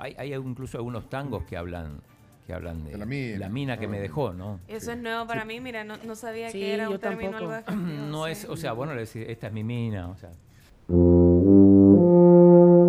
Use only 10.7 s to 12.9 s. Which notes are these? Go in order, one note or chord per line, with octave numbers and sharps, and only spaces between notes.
F2
G2
F3